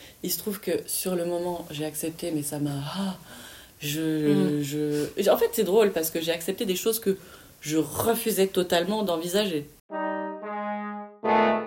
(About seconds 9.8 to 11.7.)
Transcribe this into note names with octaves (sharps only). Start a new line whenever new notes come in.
G3 D#4
G#3
G#1 A#2 G#3 A3 B3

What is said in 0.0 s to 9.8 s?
il se trouve que sur le moment j'ai accepté, mais ça m'a ah, je, Mm. je... En fait, c'est drôle parce que j'ai accepté des choses que je refusais totalement d'envisager.